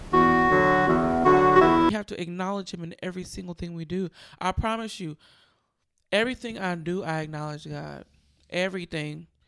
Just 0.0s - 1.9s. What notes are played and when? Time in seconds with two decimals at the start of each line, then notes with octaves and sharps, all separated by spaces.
0.13 E2 F#4
0.50 D3 F#3
0.87 E2
1.24 D3 F#3 F#4
1.56 F#4
1.61 E2 E4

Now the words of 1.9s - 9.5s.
have to acknowledge Him in every single thing we do. I promise you, everything I do, I acknowledge God. Everything.